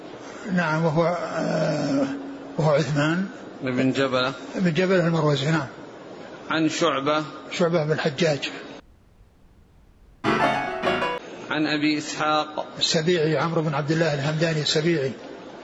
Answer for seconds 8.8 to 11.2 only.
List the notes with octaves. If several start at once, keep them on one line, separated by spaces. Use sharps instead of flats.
A2 C#3 E3 F#3 A3 A#3
C#4 D#5 F5 F#5 A5
F#5 G#5
F#4 E5
G#1 F#3 F4 C#5
B4 C#5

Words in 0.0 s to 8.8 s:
نعم وهو آه وهو عثمان. بن جبلة بن جبلة المروزي نعم. عن شعبة. شعبة بن الحجاج.